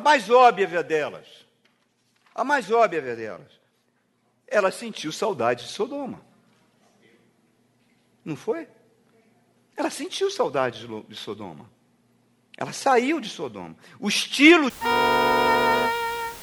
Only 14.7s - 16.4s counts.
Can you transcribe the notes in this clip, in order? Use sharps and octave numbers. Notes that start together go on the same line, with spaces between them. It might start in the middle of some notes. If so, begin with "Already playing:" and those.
D2 B3 A#4